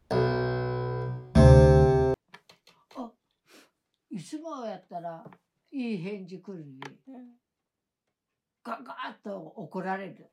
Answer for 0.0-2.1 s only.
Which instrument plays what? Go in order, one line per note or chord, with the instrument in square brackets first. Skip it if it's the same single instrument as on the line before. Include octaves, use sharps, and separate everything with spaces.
[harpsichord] B1
[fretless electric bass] D2 [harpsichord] C3